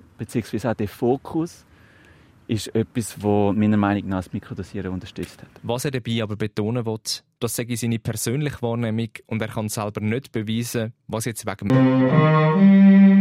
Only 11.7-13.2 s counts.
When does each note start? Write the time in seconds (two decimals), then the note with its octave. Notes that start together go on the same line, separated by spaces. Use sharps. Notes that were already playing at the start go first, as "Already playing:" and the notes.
Already playing: C3
12.09 D#3
12.56 G3